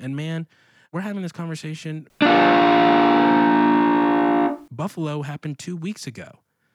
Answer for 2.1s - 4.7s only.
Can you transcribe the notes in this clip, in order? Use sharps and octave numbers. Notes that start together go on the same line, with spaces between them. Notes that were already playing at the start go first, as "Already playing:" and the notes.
D4 F4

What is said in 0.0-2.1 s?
And man, we're having this conversation.